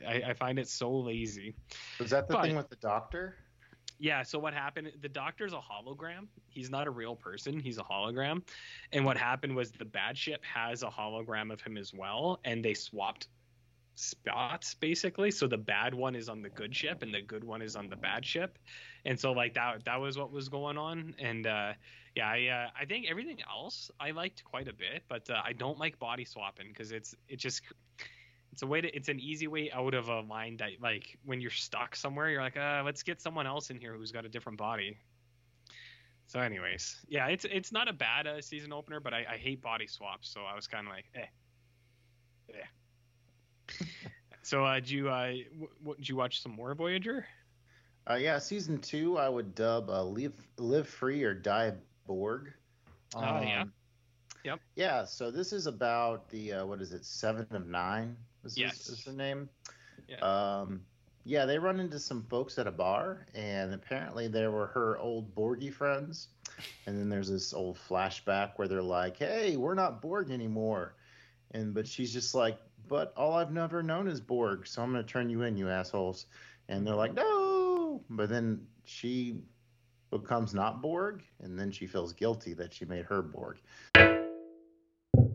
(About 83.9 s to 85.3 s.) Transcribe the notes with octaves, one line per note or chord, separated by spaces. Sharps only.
E4 F4 A4 B4 C#5